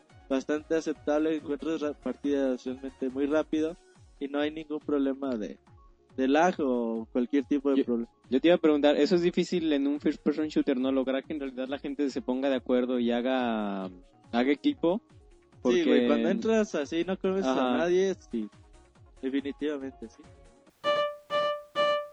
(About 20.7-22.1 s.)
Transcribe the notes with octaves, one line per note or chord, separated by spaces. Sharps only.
D5
D5
D5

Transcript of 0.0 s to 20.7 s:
bastante aceptable. Encuentras ra- partidas realmente muy rápido y no hay ningún problema de de lag o cualquier tipo de Yo- problema. Yo te iba a preguntar, eso es difícil en un first person shooter, ¿no? Lograr que en realidad la gente se ponga de acuerdo y haga, haga equipo. Porque... Sí, güey, cuando entras así no conoces Ajá. a nadie, sí. Definitivamente, sí.